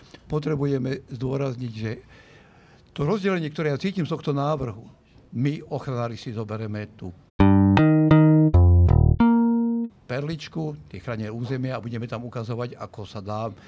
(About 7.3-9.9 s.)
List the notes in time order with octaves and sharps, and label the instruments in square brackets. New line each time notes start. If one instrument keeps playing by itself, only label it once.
[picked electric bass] G2
D#3
D#3
F2
D#1
A#3